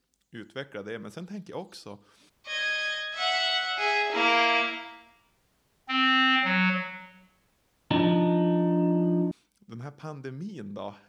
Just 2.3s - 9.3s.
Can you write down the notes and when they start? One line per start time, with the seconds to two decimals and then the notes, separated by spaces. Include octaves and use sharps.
2.47 D#5 G#6
3.14 E5 F#5
3.77 G#4 E5
4.12 A#3 E4
5.88 C4
6.44 F#3
7.91 F3 D4 D#4